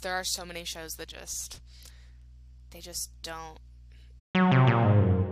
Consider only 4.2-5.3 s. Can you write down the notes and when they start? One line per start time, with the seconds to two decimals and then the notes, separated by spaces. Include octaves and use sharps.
4.35 F#3
4.52 C3
4.67 A#2
4.84 G#2
5.00 F#2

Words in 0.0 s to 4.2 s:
there are so many shows that just they just don't